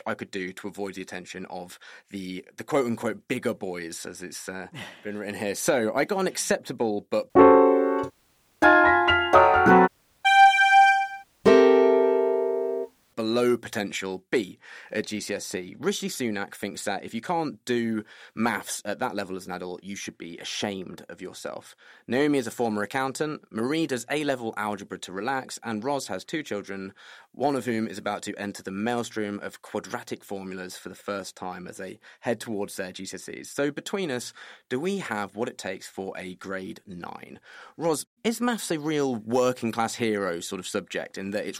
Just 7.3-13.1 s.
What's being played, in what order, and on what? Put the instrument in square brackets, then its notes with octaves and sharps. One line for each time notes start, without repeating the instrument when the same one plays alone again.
[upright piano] C#4 F#4 G4 A4 C5
[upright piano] D#4 [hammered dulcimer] F4 G#5 A5
[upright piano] B5 A#6 B6
F6 B6 F7
[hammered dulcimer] F#3 A4 G5 [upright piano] D#5 F#5 D#6
[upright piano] F6
[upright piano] F#3 C4 [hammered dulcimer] F#4 A4 B4
[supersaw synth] G5
[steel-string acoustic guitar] C4 G4 A4 A#4 E5